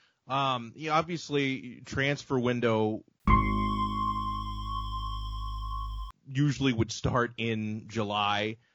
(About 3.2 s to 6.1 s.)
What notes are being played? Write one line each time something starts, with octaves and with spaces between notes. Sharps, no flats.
G#1 C6 C#6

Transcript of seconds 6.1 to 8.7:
usually would start in July.